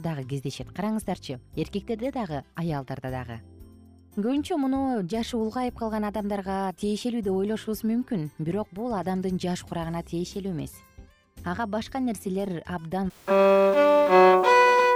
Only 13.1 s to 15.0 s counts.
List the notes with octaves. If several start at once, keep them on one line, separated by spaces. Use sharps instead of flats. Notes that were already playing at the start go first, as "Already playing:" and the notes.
G3
D4
F#3
B4